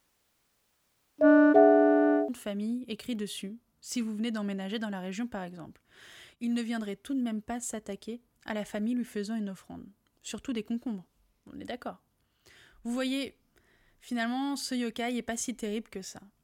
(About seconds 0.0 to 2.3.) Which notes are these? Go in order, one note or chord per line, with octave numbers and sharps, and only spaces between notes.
D4 D#5
D4 G#4 E5 F#5